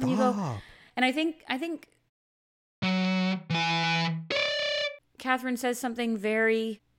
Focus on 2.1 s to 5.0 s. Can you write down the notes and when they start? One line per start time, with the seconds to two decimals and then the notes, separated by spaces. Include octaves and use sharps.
2.83 F#3
3.50 E3 G#5
4.32 C#5 D5